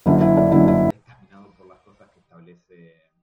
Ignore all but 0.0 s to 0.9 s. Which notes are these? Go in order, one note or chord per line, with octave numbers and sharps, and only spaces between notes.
F#1 F#2 D3 E4
E4
D4
F#1 F#2 D3 E4
E4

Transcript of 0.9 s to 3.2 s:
dictaminado por las cosas que establece